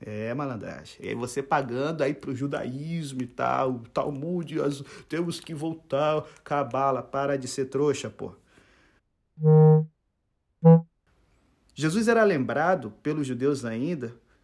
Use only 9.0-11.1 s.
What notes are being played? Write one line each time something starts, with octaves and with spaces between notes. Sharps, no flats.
D#3
E3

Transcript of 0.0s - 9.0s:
É malandragem. E aí você pagando aí para o judaísmo e tal, Talmud, temos que voltar, cabala, para de ser trouxa, pô.